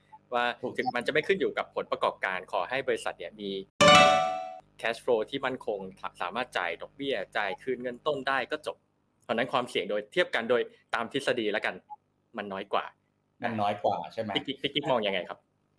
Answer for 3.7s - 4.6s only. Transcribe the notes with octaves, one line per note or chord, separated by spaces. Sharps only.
D5
F#5
E5